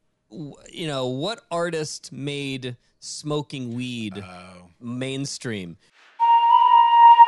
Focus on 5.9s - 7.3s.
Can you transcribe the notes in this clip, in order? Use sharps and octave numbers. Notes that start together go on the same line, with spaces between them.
A#5
B5
A#5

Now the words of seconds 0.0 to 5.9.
you know, what artist made smoking weed Oh. mainstream?